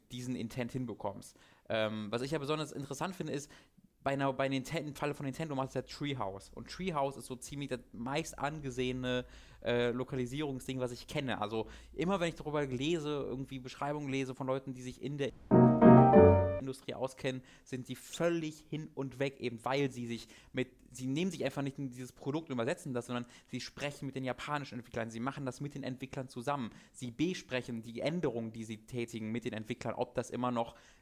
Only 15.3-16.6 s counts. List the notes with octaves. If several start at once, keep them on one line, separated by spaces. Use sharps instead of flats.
C3 F#3 A#3 D#4
C3 F#3 A#3 D#4
G4
F#2 F#3 A3 D5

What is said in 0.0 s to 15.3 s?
diesen Intent hinbekommst. Ähm, was ich ja besonders interessant finde, ist, bei, einer, bei Nintendo, im Falle von Nintendo macht es ja Treehouse. Und Treehouse ist so ziemlich das meist angesehene äh, Lokalisierungsding, was ich kenne. Also immer wenn ich darüber lese, irgendwie Beschreibungen lese von Leuten, die sich in der